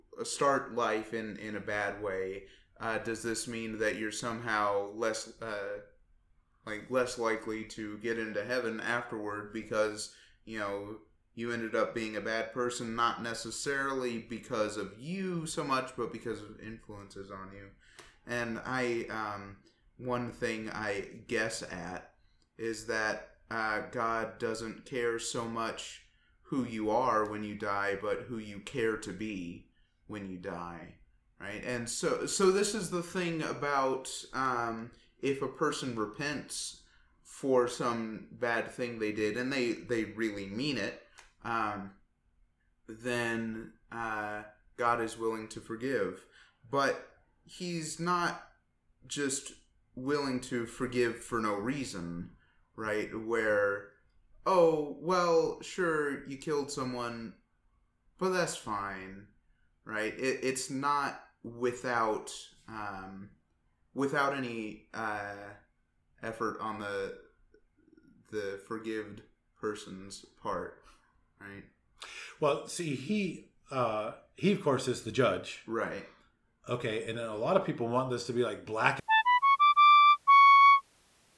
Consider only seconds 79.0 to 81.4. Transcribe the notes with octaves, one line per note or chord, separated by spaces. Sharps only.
A5
B5
C#6
D6
D6
C#6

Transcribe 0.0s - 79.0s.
uh, start life in in a bad way uh, does this mean that you're somehow less uh, like less likely to get into heaven afterward because you know you ended up being a bad person not necessarily because of you so much but because of influences on you and i um, one thing i guess at is that uh, god doesn't care so much who you are when you die but who you care to be when you die right? And so so this is the thing about um, if a person repents for some bad thing they did and they they really mean it um, then uh, god is willing to forgive. But he's not just willing to forgive for no reason right where oh well sure you killed someone but that's fine right it, it's not without um, without any uh, effort on the the forgived person's part, right? Well, see, he uh, he of course is the judge, right? Okay, and then a lot of people want this to be like black